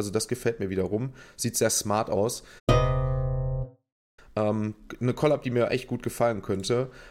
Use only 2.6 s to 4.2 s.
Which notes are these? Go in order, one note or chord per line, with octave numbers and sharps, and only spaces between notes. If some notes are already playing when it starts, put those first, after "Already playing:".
D#1 C3 B4 D#5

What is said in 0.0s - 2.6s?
Also das gefällt mir wiederum. Sieht sehr smart aus.